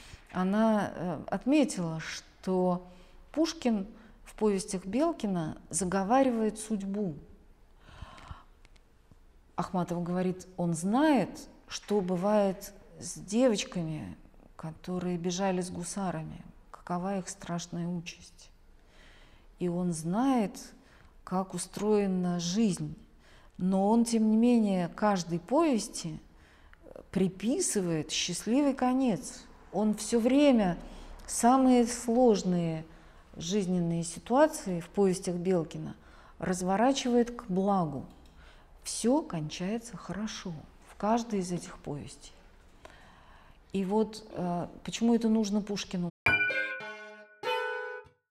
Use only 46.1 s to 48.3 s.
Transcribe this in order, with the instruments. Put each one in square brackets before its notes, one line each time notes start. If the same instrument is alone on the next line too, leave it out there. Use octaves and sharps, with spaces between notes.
[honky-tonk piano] F#6 D7
[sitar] G#3 C5
G#3
G#4 A4 B4